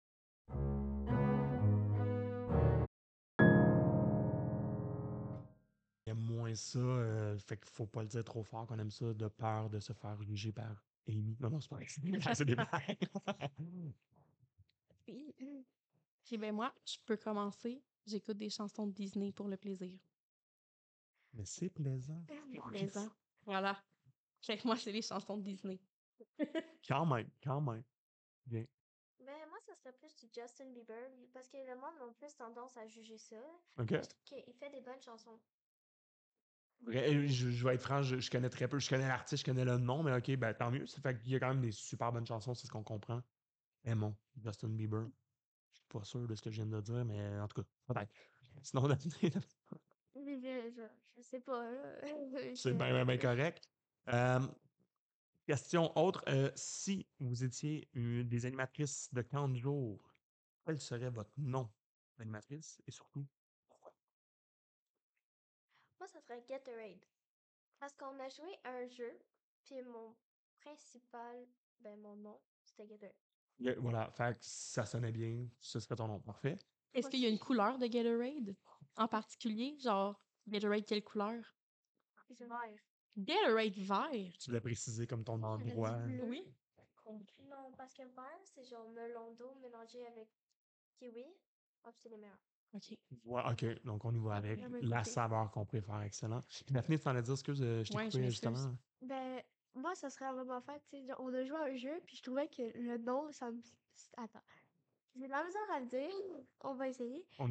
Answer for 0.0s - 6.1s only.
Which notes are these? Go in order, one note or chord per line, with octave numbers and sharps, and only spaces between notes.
C#2
C#2 B3
G#2
B3
D#2 A#2 D3 D#3 F#3
E1 G#2 C#3 F3 A#3 G#6